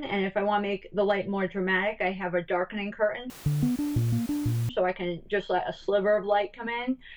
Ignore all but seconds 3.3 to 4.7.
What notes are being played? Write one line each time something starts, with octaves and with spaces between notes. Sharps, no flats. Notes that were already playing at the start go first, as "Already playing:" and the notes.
D3
B3
D4
A#2
A#3
D4
A#2